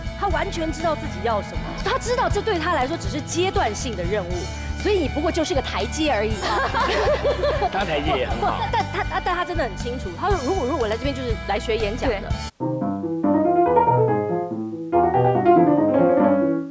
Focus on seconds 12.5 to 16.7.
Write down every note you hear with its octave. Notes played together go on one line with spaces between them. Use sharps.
C3 D#3
G2
E3
G2 D4
D#4
E3 F4
F4
E2 B4
A#4
B2 A#4
A4
G#2 G#4
F3
A2
E3
E2 F4
F#4
B2 G4
G4
G2 F#4
F4
D3 F3 E4
D4
G#2 D#4
C4
C#4
F3 C4
C#4
D4
G2 C#4
E3